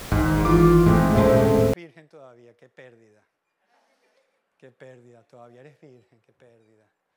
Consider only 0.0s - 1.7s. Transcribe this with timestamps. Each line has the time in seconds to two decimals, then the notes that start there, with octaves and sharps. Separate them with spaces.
0.12 G#1 G#2
0.45 E3 F4 D6
0.86 G#2 G#3 A3 C4
1.15 D#1 A2 C#4 A4 C5 E5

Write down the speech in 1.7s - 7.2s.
virgen todavía, qué pérdida. Qué pérdida, todavía eres virgen, qué pérdida.